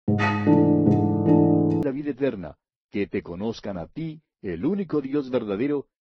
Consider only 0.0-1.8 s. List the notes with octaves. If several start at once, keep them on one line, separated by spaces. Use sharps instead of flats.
G#2
E3 A3 D4
G#2
E3 A3 D4